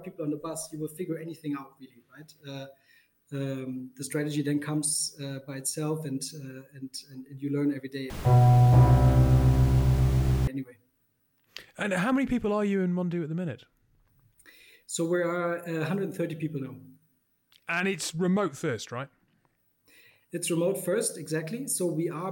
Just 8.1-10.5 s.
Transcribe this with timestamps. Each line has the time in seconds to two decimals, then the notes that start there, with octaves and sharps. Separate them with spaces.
8.25 B2
8.72 C2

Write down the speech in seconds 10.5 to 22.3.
anyway. And how many people are you in Mondu at the minute? So we are 130 people now. And it's remote first, right? It's remote first, exactly. So we are